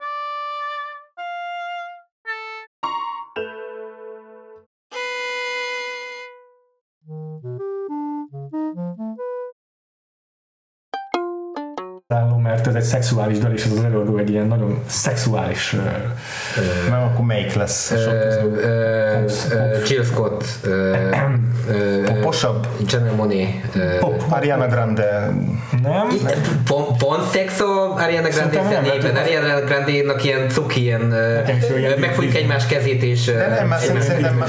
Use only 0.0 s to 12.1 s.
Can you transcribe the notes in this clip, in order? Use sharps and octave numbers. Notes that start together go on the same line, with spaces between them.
D5
F5
A4
A#5 C6 C#6
A3 B4 G6 E7 F7
B4 C7
D#3
B2
G4
D4
C#3
D#4
F3
A3
B4
G5
F4
D4
F#3